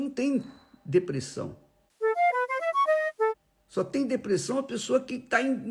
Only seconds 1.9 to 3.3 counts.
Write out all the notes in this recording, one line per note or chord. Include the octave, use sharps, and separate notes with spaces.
A4
F5
B4
C5
E5
C#6
D#5
A4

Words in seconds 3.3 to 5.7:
Só tem depressão a pessoa que está